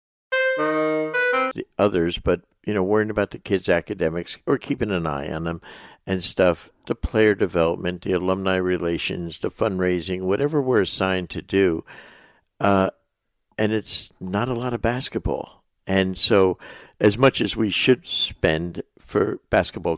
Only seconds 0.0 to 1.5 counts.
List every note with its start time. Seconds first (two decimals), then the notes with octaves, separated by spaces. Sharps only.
0.32 C5
0.58 D#3
1.14 B4
1.33 C4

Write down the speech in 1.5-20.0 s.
the others, but, you know, worrying about the kids' academics or keeping an eye on them and stuff, the player development, the alumni relations, the fundraising, whatever we're assigned to do. Uh, and it's not a lot of basketball. And so, as much as we should spend for basketball